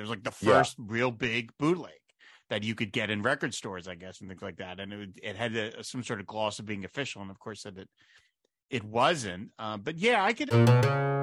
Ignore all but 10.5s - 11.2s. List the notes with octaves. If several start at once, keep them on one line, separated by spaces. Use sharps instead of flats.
A#2
B2
C#3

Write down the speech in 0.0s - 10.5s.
was like the Yeah. first real big bootleg that you could get in record stores, I guess, and things like that. And it it had a, some sort of gloss of being official, and of course, said that it wasn't. Uh, but yeah, I could